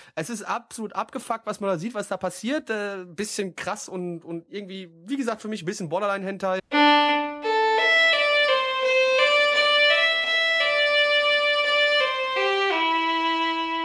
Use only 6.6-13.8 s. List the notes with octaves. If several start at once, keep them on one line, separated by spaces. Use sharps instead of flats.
D4
A4
E5
D5
C5
C5
D5
D5
E5
E5
D5
D5
C5
G4
E4